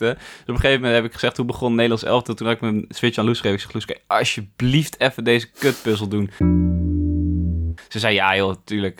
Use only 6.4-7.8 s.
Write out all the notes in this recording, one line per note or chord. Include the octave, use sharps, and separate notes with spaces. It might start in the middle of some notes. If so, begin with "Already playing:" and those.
E2 F3 D4